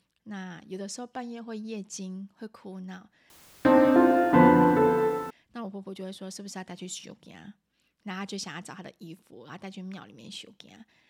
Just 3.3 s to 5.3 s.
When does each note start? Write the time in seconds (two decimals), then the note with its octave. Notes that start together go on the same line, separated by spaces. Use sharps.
3.65 C4 D4 D#4
3.96 F4
4.33 F2 D3 B3 A4 C5
4.76 A4